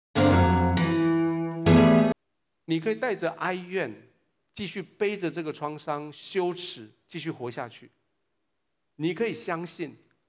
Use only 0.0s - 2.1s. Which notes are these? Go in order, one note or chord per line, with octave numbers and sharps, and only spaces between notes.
G2 D3 A#3 C4 D4
F2 F#3
E3
E3 G3 A3 B3 G#4 C#5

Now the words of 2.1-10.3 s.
你可以带着哀怨，继续背着这个创伤，羞耻，继续活下去。你可以相信，